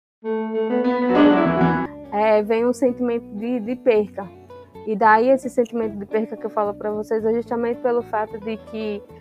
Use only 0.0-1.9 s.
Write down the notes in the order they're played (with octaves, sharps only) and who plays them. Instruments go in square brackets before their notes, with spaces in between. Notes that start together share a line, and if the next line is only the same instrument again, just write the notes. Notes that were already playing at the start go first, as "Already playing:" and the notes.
[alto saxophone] A3
A3
B3
[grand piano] B3
[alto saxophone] B3
[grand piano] F#3
[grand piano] G#3 [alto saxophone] D4
[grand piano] F#3
[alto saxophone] E4
[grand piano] E3
[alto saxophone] F#4
[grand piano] E3